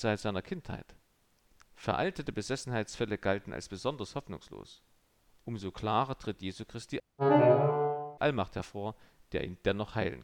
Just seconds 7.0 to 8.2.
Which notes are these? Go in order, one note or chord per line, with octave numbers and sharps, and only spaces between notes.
C#3
D4
B2
C#3
D3